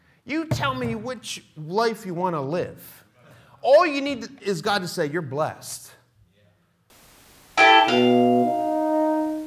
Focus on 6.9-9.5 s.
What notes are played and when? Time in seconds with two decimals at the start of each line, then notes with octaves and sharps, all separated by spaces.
7.58 E4 G4 A4
7.88 B2 F5
8.45 D#4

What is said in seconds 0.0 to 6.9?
You tell me which life you want to live. All you need is God to say, You're blessed.